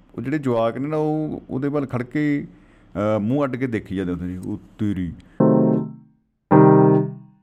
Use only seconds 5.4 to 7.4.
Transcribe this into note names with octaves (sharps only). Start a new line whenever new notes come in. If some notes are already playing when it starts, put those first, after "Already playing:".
Already playing: C3 D#3 F#3 A3 C4
C3 D#3 G3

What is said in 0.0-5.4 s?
ਉਹ ਜਿਹੜੇ ਜਵਾਕ ਨੇ ਨਾ ਉਹ ਉਹਦੇ ਵੱਲ ਖੜ ਕੇ ਅ, ਮੂੰਹ ਅੱਡ ਕੇ ਦੇਖੀ ਜਾਂਦੇ ਹੁੰਦੇ ਸੀ ਉਹ ਤੇਰੀ